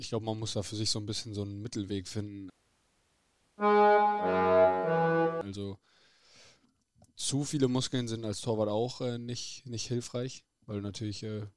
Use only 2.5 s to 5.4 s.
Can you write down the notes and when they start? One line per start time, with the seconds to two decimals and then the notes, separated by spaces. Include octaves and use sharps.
3.61 G#3
4.20 F#2
4.84 E3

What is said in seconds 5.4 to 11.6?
Also zu viele Muskeln sind als Torwart auch äh, nicht, nicht hilfreich, weil du natürlich äh,